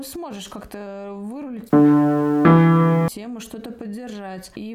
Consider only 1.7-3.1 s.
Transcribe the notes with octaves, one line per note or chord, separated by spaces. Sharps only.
D3
E3